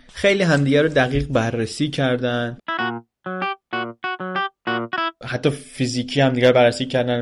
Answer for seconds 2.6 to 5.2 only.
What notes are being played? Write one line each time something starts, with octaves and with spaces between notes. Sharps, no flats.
E4
A#2 F#4
F#3
G4
A#2 F#4
F#4
F#3
G4
A#2 F#4
F#4
E4